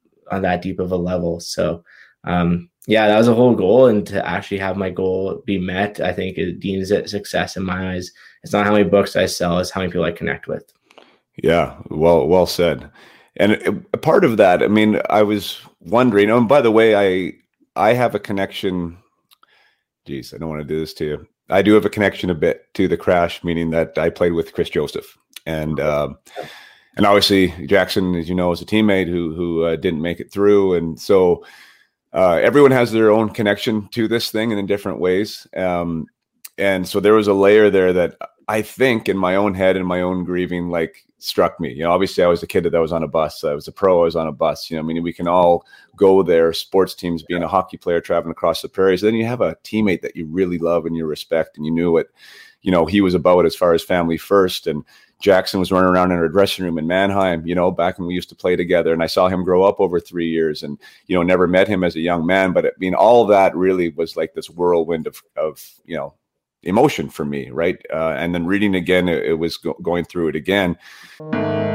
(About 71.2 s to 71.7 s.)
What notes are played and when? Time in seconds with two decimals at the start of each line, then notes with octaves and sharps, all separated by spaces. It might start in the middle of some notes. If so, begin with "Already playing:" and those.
Already playing: D#3
71.33 G#2 G#3 A3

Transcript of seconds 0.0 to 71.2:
on that deep of a level. So um, yeah, that was a whole goal, and to actually have my goal be met, I think it deems it success in my eyes. It's not how many books I sell; it's how many people I connect with. Yeah, well, well said. And a part of that, I mean, I was wondering. Oh, and by the way, I I have a connection. Geez, I don't want to do this to you. I do have a connection a bit to the crash, meaning that I played with Chris Joseph, and uh, and obviously Jackson, as you know, is a teammate who who uh, didn't make it through, and so uh, everyone has their own connection to this thing and in different ways. Um, and so there was a layer there that I think in my own head and my own grieving, like struck me. You know, obviously I was a kid that was on a bus. I was a pro. I was on a bus. You know, I mean, we can all go there. Sports teams, being a hockey player, traveling across the prairies. Then you have a teammate that you really love and you respect, and you knew what, you know, he was about as far as family first. And Jackson was running around in our dressing room in Mannheim, you know, back when we used to play together. And I saw him grow up over three years, and you know, never met him as a young man. But I mean, all that really was like this whirlwind of, of you know, emotion for me, right? Uh, and then reading again, it, it was go- going through it again.